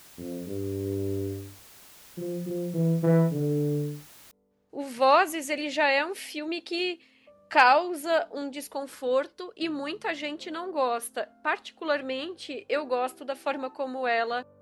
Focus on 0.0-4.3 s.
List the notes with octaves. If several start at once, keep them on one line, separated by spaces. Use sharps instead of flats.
F2
G2
F3
F3
E3
E3
D3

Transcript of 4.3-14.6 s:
O Vozes, ele já é um filme que causa um desconforto e muita gente não gosta. Particularmente, eu gosto da forma como ela